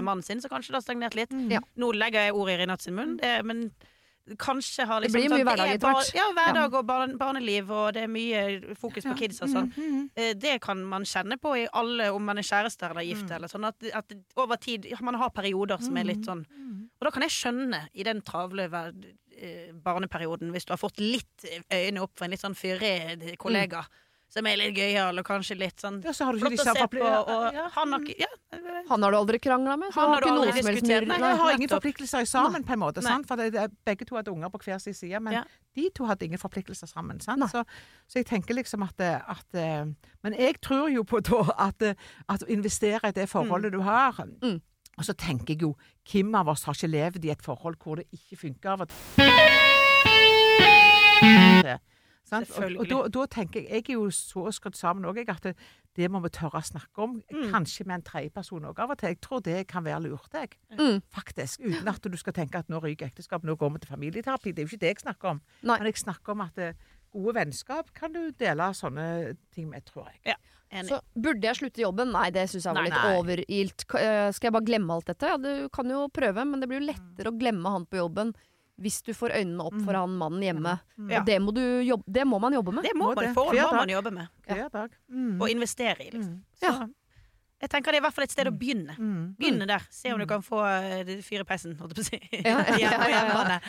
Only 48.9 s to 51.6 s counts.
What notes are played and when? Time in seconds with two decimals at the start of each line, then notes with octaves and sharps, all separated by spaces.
49.19 C#4
49.28 B4
49.38 D#5
49.48 C#5
50.06 A4
50.60 F#4
50.64 G#4
51.23 A3
51.37 F#3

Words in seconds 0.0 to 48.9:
i mannen sin. Så kanskje det har stagnert litt Ja. Nå legger jeg ordet i Rinat sin munn, det, men kanskje har Det liksom blir mye sånn- hverdag er etter hvert. Ja, hverdag og barn, barneliv, og det er mye fokus på kids og sånn. Eh, Det kan man kjenne på i alle, om man er kjæreste eller gift. Eller sånn at, at over tid Man har perioder som er litt sånn Og da kan jeg skjønne, i den travle eh, barneperioden, hvis du har fått litt øyne opp for en litt sånn fyrig kollega. Som er litt gøyal og kanskje litt sånn Ja, så har du ikke flott å se på. Og ja. han har ja, Han har du aldri krangla med, Han han har har du aldri diskutert med-. Nei, jeg har ingen forpliktelser sammen, på en måte. Sant? For det, begge to hadde unger på hver sin side, men Ja. de to hadde ingen forpliktelser sammen. Sant? Så, så jeg tenker liksom at, eh, at eh, Men jeg tror jo på da at, eh, at å investere i det forholdet du har Mm. Og så tenker jeg jo, hvem av oss har ikke levd i et forhold hvor det ikke funker av og